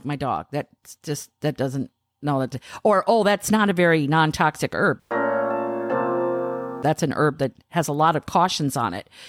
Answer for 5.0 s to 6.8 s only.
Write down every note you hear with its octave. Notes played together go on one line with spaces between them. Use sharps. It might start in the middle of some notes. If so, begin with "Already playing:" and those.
A#2 A3 C#4 A#5
A5
C3 F3 A#3 A5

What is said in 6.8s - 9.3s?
That's an herb that has a lot of cautions on it.